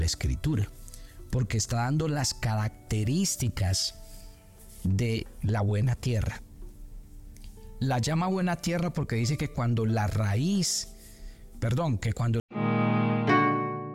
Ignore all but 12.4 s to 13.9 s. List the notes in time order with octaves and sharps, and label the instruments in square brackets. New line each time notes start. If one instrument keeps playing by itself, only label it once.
[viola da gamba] A#2 D#3 G#3
[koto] D3 F#4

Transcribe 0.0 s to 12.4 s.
la Escritura, porque está dando las características de la buena tierra. La llama buena tierra porque dice que cuando la raíz, perdón, que cuando